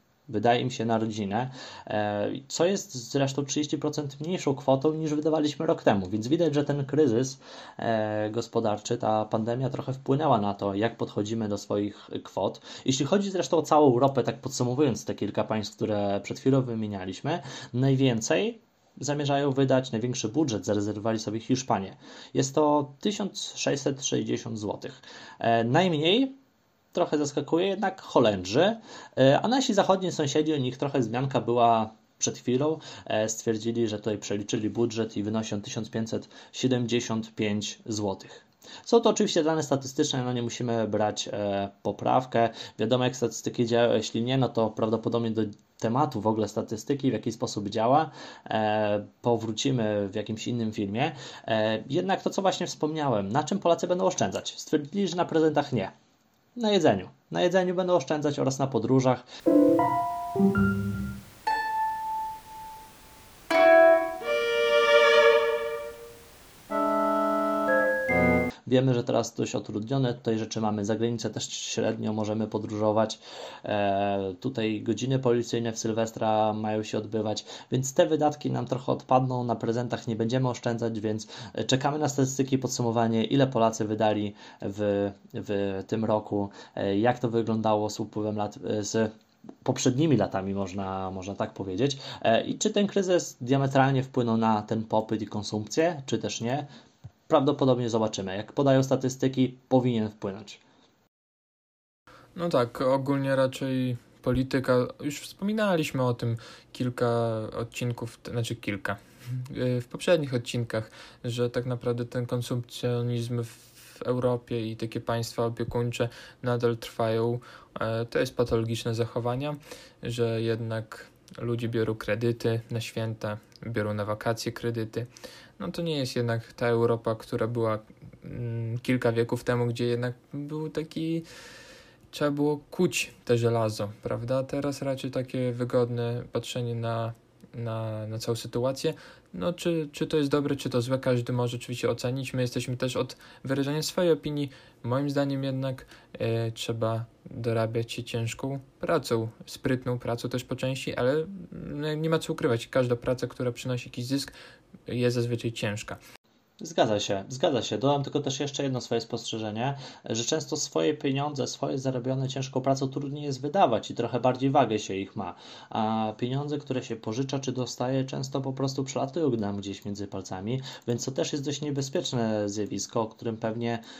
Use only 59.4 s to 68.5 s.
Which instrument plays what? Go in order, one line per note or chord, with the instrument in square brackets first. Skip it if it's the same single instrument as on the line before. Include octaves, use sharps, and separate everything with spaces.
[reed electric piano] D4 E4 B4 C5
F5 A#5 B5
G3 G4
D2 G#2 G3 F6
[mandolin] A5
E4 F#4
[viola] A#4 D5
[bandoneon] G#3 D4 E5
[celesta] C5 G#6
[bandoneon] F2 B2 B3 [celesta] C7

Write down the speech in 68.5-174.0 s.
Wiemy, że teraz dość utrudnione tutaj rzeczy mamy. Za granicę też średnio możemy podróżować. E, tutaj godziny policyjne w Sylwestra mają się odbywać, więc te wydatki nam trochę odpadną. Na prezentach nie będziemy oszczędzać, więc czekamy na statystyki podsumowanie, ile Polacy wydali w, w tym roku, e, jak to wyglądało z upływem lat, e, z poprzednimi latami, można, można tak powiedzieć. E, I czy ten kryzys diametralnie wpłynął na ten popyt i konsumpcję, czy też nie? Prawdopodobnie zobaczymy. Jak podają statystyki, powinien wpłynąć. No tak, ogólnie raczej polityka, już wspominaliśmy o tym kilka odcinków, znaczy kilka, w poprzednich odcinkach, że tak naprawdę ten konsumpcjonizm w w Europie i takie państwa opiekuńcze nadal trwają. E, to jest patologiczne zachowania, że jednak ludzie biorą kredyty na święta, biorą na wakacje kredyty. No to nie jest jednak ta Europa, która była mm, kilka wieków temu, gdzie jednak był taki trzeba było kuć te żelazo, prawda? Teraz raczej takie wygodne patrzenie na, na, na całą sytuację. No, czy, czy to jest dobre, czy to złe, każdy może oczywiście ocenić. My jesteśmy też od wyrażania swojej opinii. Moim zdaniem jednak e, trzeba dorabiać się ciężką pracą, sprytną pracą też po części, ale no, nie ma co ukrywać. Każda praca, która przynosi jakiś zysk, jest zazwyczaj ciężka. Zgadza się, zgadza się. Dodam tylko też jeszcze jedno swoje spostrzeżenie, że często swoje pieniądze, swoje zarobione ciężką pracą trudniej jest wydawać i trochę bardziej wagę się ich ma. A pieniądze, które się pożycza czy dostaje, często po prostu przelatują nam gdzieś między palcami, więc to też jest dość niebezpieczne zjawisko, o którym pewnie